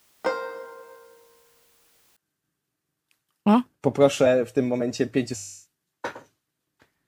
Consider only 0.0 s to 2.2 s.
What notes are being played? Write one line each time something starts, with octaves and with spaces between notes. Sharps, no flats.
A#4 C5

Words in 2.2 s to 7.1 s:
poproszę w tym momencie pięć